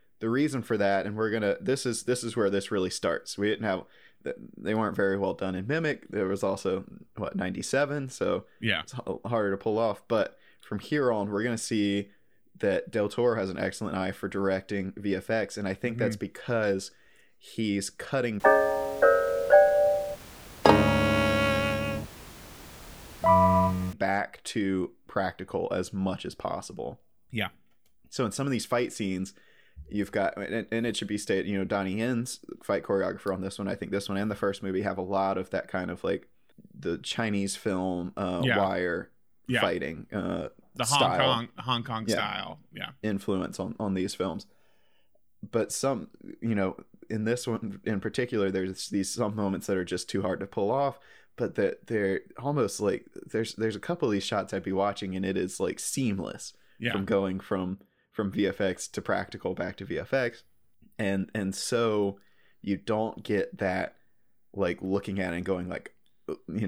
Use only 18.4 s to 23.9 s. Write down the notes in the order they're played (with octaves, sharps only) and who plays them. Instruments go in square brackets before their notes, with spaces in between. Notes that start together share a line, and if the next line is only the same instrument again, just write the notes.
[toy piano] C#4 G#4 C#5 D#5 G5 A#5
A#4 C5 C#5 E5
C5 D5 G5
[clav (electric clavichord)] D2 G#2 [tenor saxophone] C#4 [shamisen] D#4 G#4
[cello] F#2 [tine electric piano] E5 B5 D6